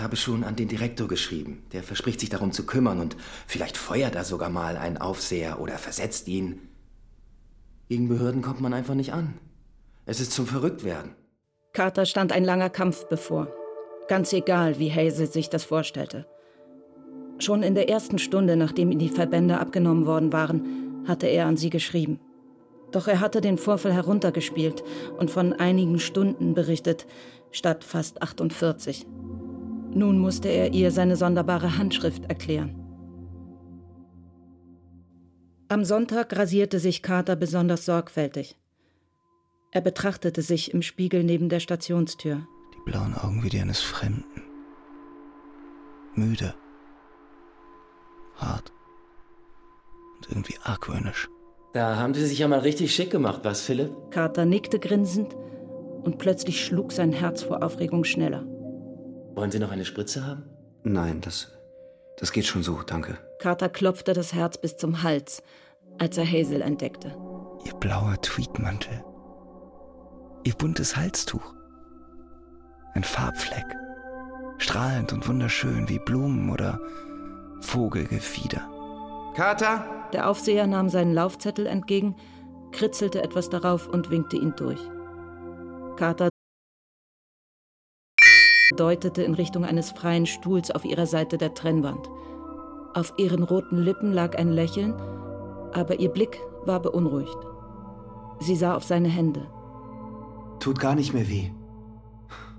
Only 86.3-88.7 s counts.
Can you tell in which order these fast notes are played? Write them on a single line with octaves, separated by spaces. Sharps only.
D7 A#6 B6